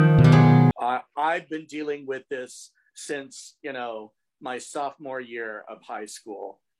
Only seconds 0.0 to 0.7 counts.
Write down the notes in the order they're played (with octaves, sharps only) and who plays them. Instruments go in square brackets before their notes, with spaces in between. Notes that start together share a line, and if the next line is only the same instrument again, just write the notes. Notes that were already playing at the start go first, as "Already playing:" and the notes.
Already playing: [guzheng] D#3 F3
[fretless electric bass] B2
[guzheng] G3
F#3 G#3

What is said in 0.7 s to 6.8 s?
I, I've been dealing with this since, you know, my sophomore year of high school,